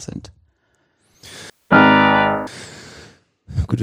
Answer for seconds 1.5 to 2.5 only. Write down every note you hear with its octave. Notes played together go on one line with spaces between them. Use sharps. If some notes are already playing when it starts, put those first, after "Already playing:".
G#1 B4 D5 A#5 F6